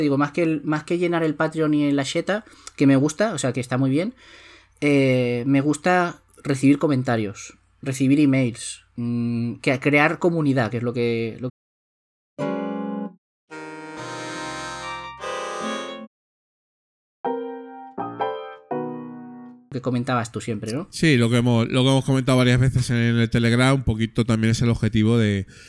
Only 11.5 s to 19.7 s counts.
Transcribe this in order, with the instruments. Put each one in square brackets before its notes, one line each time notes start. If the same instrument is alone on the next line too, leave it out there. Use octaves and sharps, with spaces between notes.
[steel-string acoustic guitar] F#3 G#3 C#4 B4 C5 D5
[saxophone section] G2 D#3
[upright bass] B2 [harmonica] F3 C4 D#4
[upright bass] C2
[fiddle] A#5 D6
[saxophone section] F2 [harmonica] G#3 G4 D5 [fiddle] B4 C5
[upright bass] A3 [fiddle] C4 C#5
[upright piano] C4 A#4 B4 G5
A#1 G5 D#6
A4 C5 D5 G5 B5
B2 D#3 F#4 B4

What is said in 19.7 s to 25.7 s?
que comentabas tú siempre, ¿no? Sí, lo que, hemos, lo que hemos comentado varias veces en el Telegram, un poquito también es el objetivo de,